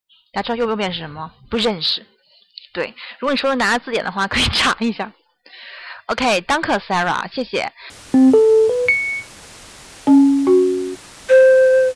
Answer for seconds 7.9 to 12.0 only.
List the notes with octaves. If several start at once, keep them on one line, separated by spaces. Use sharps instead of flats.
C4
A4
B4
C#7
C#4
F#4
C5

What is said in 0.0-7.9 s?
大家知道右右边是什么？不认识。对，如果你手里拿着字典的话，可以 查一下。OK，Danke、Sarah，谢谢。